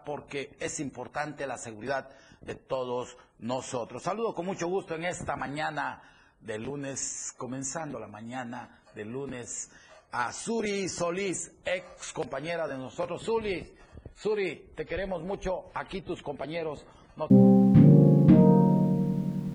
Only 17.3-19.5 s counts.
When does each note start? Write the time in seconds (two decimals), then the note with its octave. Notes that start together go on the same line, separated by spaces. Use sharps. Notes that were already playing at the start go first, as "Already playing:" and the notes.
Already playing: B2 G3 C4
17.75 D3 F3 A#3 C#4
18.28 F#3 A#3 D#4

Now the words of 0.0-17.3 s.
porque es importante la seguridad de todos nosotros. Saludo con mucho gusto en esta mañana de lunes, comenzando la mañana de lunes, a Suri Solís, ex compañera de nosotros. Suri, Suri, te queremos mucho. Aquí tus compañeros, no